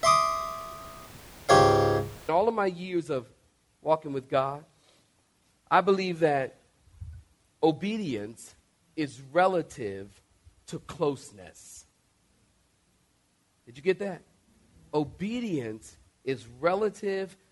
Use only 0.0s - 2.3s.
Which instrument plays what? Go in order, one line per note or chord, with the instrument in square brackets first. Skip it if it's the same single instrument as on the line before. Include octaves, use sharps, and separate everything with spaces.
[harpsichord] E5 C6 D6 D#6
C#2 G#2 G4 C#5 F5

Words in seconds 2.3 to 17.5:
all of my years of walking with God, I believe that obedience is relative to closeness. Did you get that? Obedience is relative